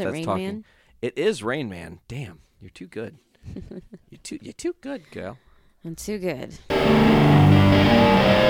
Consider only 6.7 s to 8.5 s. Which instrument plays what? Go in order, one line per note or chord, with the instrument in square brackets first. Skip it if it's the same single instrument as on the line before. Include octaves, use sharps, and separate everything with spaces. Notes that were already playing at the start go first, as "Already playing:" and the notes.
Already playing: [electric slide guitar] D4 G4 A#4
A3
D3
G2
D4
A#3 A#4 D5
G3
C3 C5 D#5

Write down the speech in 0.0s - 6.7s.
Is it that's Rain talking. Man? It is Rain Man. Damn, you're too good. you're too you're too good, girl. I'm too good.